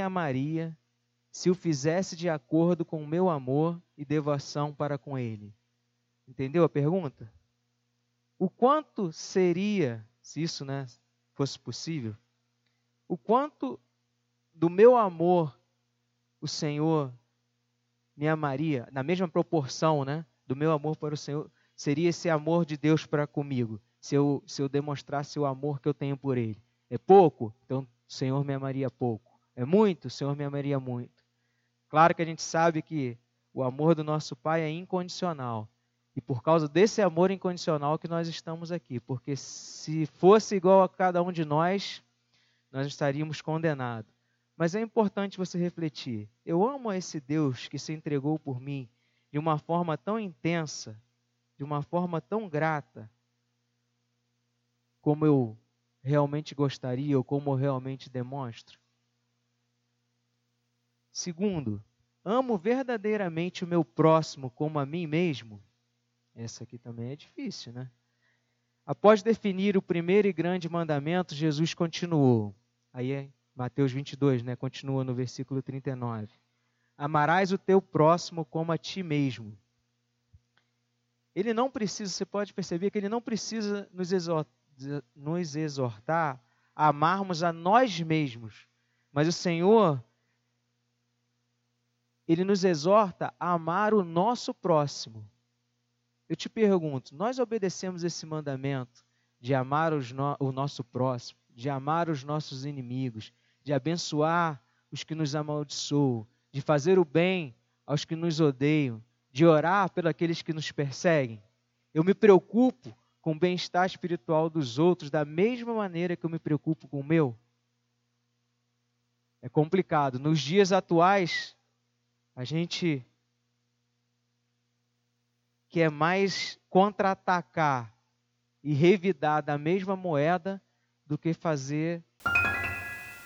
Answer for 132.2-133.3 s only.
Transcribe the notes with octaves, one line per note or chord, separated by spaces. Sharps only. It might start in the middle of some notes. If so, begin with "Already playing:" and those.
F6
D#7
G#6
B6
E7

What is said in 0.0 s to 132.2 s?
amaria se o fizesse de acordo com o meu amor e devoção para com Ele? Entendeu a pergunta? O quanto seria, se isso né, fosse possível, o quanto do meu amor o Senhor me amaria, na mesma proporção né, do meu amor para o Senhor, seria esse amor de Deus para comigo, se eu, se eu demonstrasse o amor que eu tenho por Ele. É pouco? Então Senhor me amaria pouco. É muito? O Senhor me amaria muito. Claro que a gente sabe que o amor do nosso Pai é incondicional. E por causa desse amor incondicional que nós estamos aqui. Porque se fosse igual a cada um de nós, nós estaríamos condenados. Mas é importante você refletir. Eu amo esse Deus que se entregou por mim de uma forma tão intensa, de uma forma tão grata, como eu realmente gostaria ou como realmente demonstro? Segundo, amo verdadeiramente o meu próximo como a mim mesmo? Essa aqui também é difícil, né? Após definir o primeiro e grande mandamento, Jesus continuou. Aí é Mateus 22, né? Continua no versículo 39. Amarás o teu próximo como a ti mesmo. Ele não precisa, você pode perceber que ele não precisa nos exortar nos exortar a amarmos a nós mesmos, mas o Senhor, Ele nos exorta a amar o nosso próximo. Eu te pergunto, nós obedecemos esse mandamento de amar no, o nosso próximo, de amar os nossos inimigos, de abençoar os que nos amaldiçoam, de fazer o bem aos que nos odeiam, de orar pelos que nos perseguem? Eu me preocupo com o bem-estar espiritual dos outros da mesma maneira que eu me preocupo com o meu? É complicado. Nos dias atuais, a gente quer mais contra-atacar e revidar da mesma moeda do que fazer